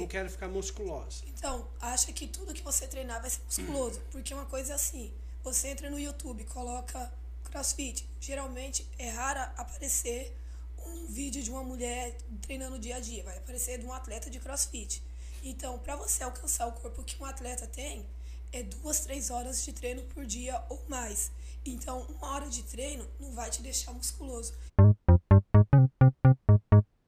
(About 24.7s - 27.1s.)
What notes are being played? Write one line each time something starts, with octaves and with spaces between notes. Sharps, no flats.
G2
G#2
F2
G2
G#2
C#3
C3
C3
C3
G#2
G#2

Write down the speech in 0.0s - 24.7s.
Não quero ficar musculosa. Então, acha que tudo que você treinar vai ser musculoso. Porque uma coisa é assim: você entra no YouTube, coloca crossfit. Geralmente é raro aparecer um vídeo de uma mulher treinando dia a dia. Vai aparecer de um atleta de crossfit. Então, para você alcançar o corpo que um atleta tem, é duas, três horas de treino por dia ou mais. Então, uma hora de treino não vai te deixar musculoso.